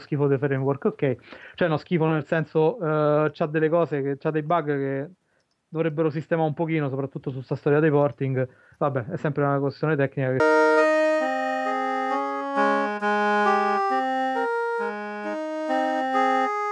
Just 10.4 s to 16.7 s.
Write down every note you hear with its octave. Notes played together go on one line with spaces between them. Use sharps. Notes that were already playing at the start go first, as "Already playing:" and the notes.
Already playing: D#4 A#4
D#5
C4
G#4
C#4
G#3
G#3
G4
C4
A#4
G#3
D#4
C4
G#4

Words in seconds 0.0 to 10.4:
schifo di framework, ok? Cioè, no, schifo nel senso, eh, c'ha delle cose, che, c'ha dei bug che dovrebbero sistemare un pochino, soprattutto su sta storia dei porting. Vabbè, è sempre una questione tecnica che